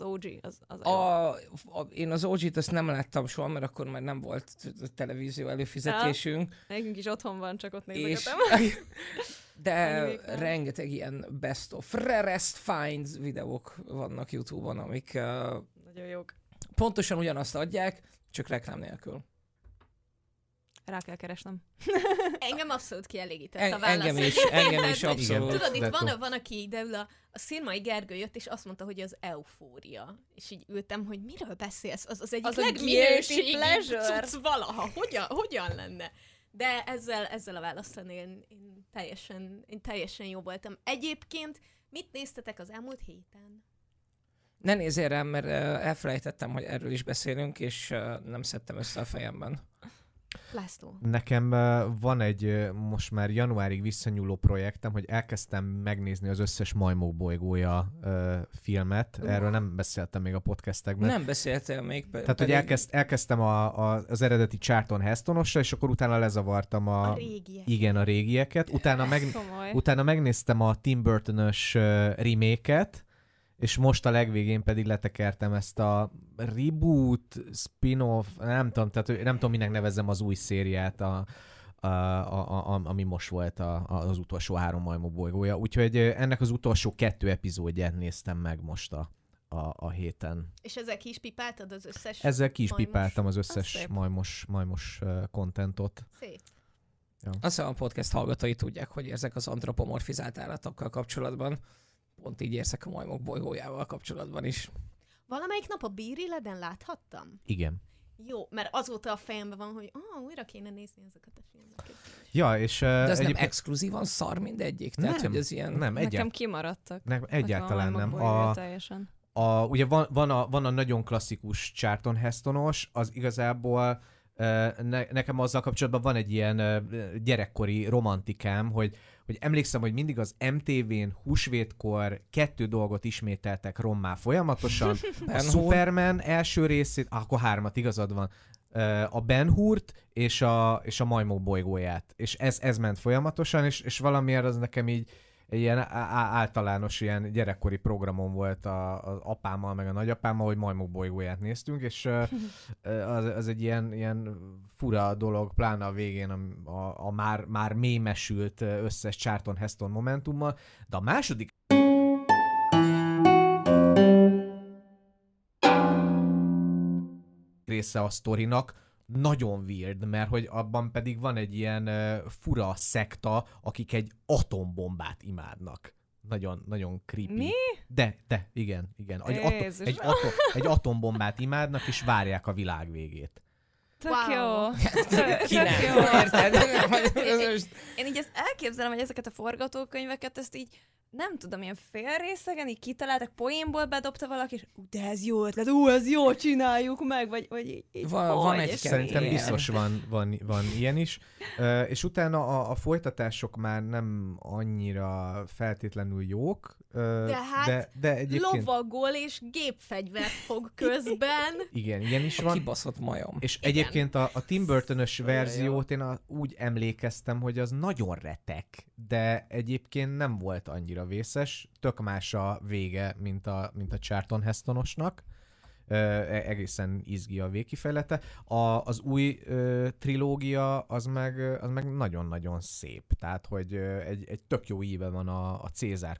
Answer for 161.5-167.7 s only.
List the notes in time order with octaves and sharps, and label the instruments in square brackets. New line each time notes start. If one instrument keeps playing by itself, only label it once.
[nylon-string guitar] C#4
A5
E3
F#4
F2
G3
[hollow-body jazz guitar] F2 C#4 D4 B4 G5 G#5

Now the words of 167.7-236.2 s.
része a sztorinak nagyon weird, mert hogy abban pedig van egy ilyen fura szekta, akik egy atombombát imádnak. Nagyon, nagyon creepy. Mi? De, de, igen, igen. Egy, atom, Jézus. egy, atom, egy atombombát imádnak, és várják a világ végét. Tök Wow. jó. Tök, Ki tök nem? jó. Érted? Ez most- Én így ezt elképzelem, hogy ezeket a forgatókönyveket, ezt így nem tudom, ilyen fél részegen így kitaláltak, poénból bedobta valaki, és ú, de ez jó ötlet, ú, ez jó, csináljuk meg, vagy, vagy így, így Van- van egy Szerintem ilyen. biztos van, van, van ilyen is. Uh, és utána a, a folytatások már nem annyira feltétlenül jók, uh, De hát de, de egyébként... Lovagol és gépfegyvert fog közben. Igen, ilyen is A van. kibaszott majom. És Igen. egyébként a, a Tim Olyan verziót én a, úgy emlékeztem, hogy az nagyon retek, de egyébként nem volt annyira vészes. Tök más a vége, mint a, mint a Charlton Hestonosnak. E- egészen izgi a végkifejlete. A, az új ö, trilógia az meg, az meg nagyon-nagyon szép. Tehát, hogy ö, egy, egy tök jó íve van a, a Cézár